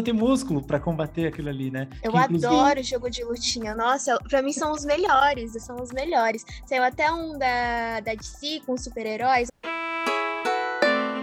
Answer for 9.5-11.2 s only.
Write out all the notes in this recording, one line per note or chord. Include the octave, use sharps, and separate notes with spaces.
E4
G#4 C#5 E5
F#4 A4 B4
A3 C4 D5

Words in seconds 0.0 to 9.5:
ter músculo para combater aquilo ali, né? Eu que, inclusive... adoro jogo de lutinha. Nossa, para mim são os melhores, são os melhores. Saiu até um da, da DC com super-heróis,